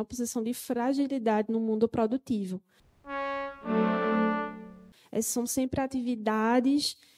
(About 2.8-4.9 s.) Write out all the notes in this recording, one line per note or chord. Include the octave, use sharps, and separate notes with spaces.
C#4
F#3 A3 C4 D4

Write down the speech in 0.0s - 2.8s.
uma posição de fragilidade no mundo produtivo.